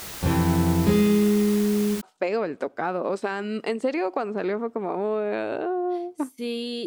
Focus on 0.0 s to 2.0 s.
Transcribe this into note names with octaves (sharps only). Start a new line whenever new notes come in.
F2 C3 E3
G#3